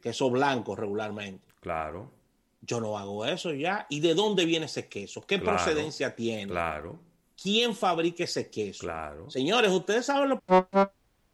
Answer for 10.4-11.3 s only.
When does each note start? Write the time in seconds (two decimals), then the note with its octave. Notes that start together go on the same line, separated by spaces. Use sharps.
10.51 F#3
10.75 G3